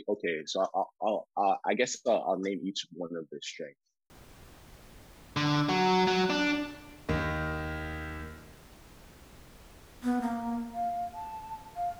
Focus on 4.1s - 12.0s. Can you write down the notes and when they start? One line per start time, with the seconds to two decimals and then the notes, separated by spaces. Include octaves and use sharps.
5.37 D3
5.69 F#3
6.07 F#3
6.30 D4
7.09 D#2 D#3
10.04 B3
10.21 A#3
10.74 F5
11.14 A5
11.76 F5